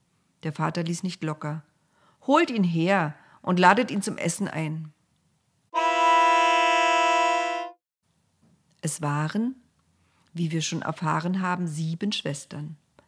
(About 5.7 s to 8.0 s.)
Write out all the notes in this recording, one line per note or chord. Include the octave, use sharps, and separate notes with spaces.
E4 F4 B4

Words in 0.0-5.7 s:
Der Vater ließ nicht locker. Holt ihn her und ladet ihn zum Essen ein.